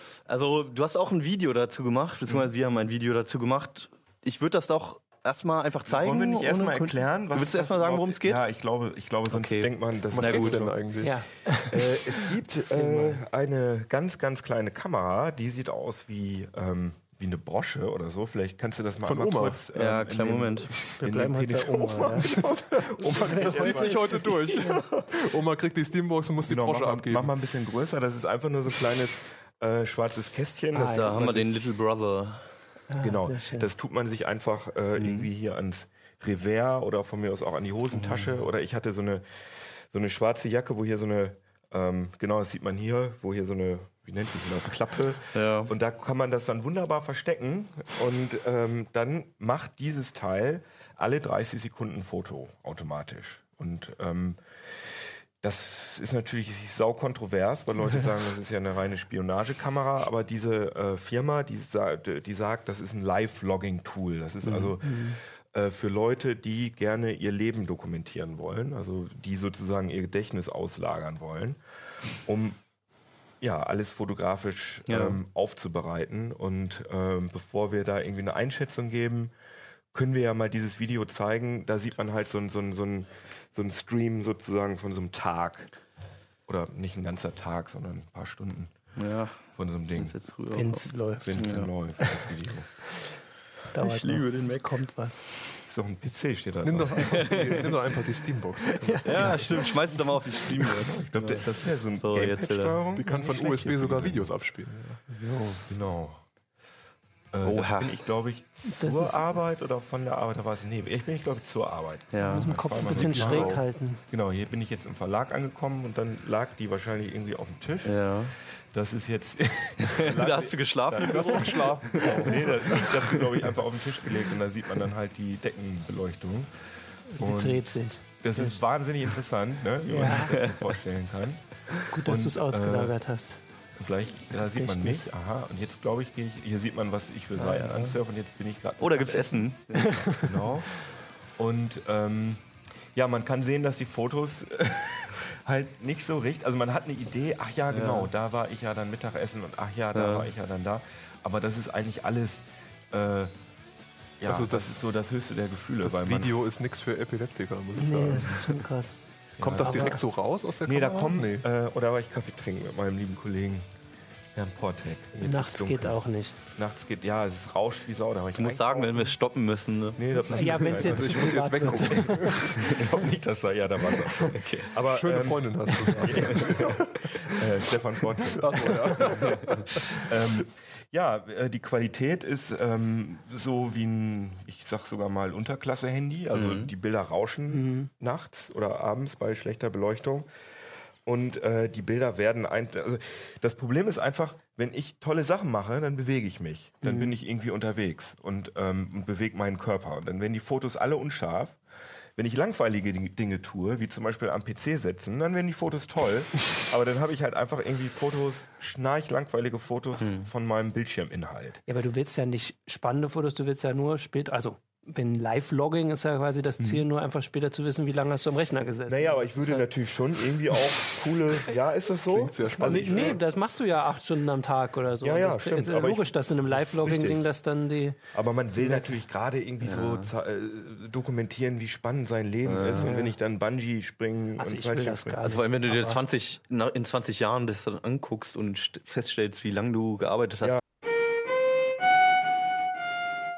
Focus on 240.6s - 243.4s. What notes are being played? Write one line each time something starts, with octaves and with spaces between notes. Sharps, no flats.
A#4
C5
F#5
F#5
F5